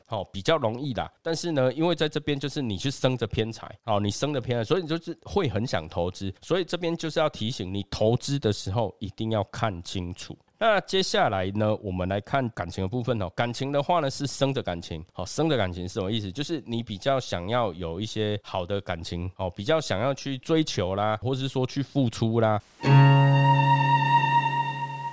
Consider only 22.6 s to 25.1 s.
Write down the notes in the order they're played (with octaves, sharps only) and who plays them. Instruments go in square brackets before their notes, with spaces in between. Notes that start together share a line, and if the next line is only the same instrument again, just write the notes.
[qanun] C#3 C#5 A5 [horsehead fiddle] A#5